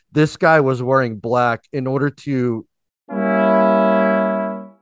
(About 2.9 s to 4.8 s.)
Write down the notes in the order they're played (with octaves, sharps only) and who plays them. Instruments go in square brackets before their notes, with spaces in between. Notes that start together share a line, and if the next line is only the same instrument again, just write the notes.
[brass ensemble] G3 A#3 C#4 E4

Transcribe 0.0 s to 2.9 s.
this guy was wearing black in order to